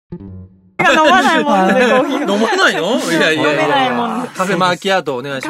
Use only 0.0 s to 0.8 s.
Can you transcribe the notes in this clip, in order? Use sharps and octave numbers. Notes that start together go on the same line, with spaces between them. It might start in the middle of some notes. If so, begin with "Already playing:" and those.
F3
G2
F#2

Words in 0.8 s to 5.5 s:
私が飲まないもので コーヒーを。飲まないの？いやいやいや。飲めないもんでカフェマキアートお願いします。